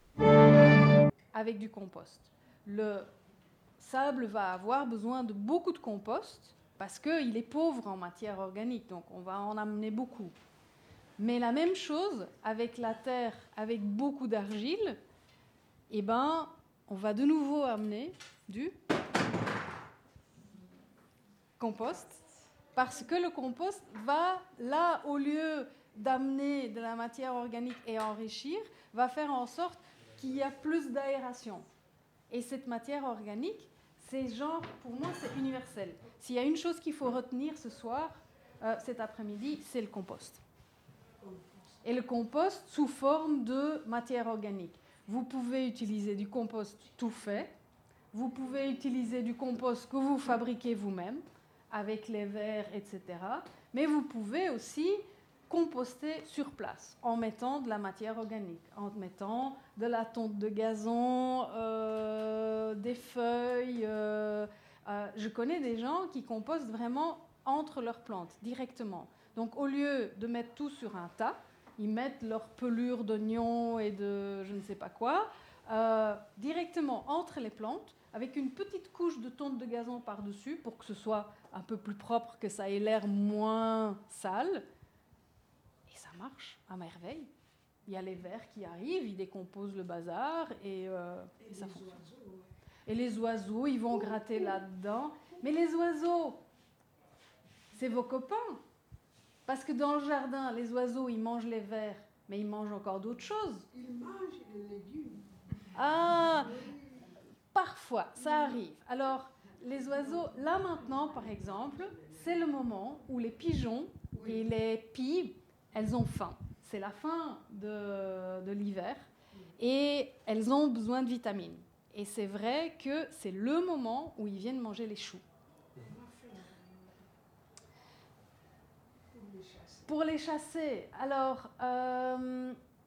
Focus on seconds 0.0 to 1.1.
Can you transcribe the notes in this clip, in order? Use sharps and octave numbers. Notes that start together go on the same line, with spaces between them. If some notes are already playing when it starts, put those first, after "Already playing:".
D2 D3 G3 D4 A4
D5